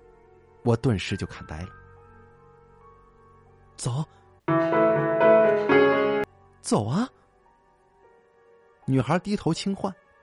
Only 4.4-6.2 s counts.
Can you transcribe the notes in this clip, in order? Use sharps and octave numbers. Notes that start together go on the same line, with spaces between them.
E3
A3 E4 B4
E3
A3 E4 B4
G#3
C#4 G#4
G#3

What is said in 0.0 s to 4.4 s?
我顿时就看呆了。走，